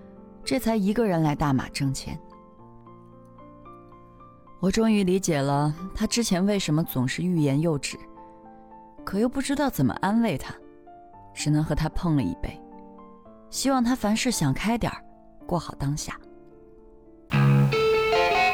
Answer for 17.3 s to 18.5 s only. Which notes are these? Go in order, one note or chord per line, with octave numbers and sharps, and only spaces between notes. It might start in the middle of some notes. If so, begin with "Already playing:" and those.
C#2
A4
A4
C5 F5
G#4 F#5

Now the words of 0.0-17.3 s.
这才一个人来大马挣钱。我终于理解了他之前为什么总是欲言又止，可又不知道怎么安慰他，只能和他碰了一杯，希望他凡事想开点儿，过好当下。